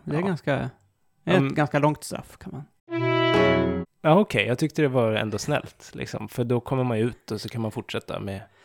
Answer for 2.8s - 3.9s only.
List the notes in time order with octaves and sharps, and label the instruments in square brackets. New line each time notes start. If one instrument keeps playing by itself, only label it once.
[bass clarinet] B2 [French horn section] E4
[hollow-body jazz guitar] F2 F#3 [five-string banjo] G#4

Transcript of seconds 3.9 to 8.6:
Ja, okej, jag tyckte det var ändå snällt, liksom. För då kommer man ju ut och så kan man fortsätta med...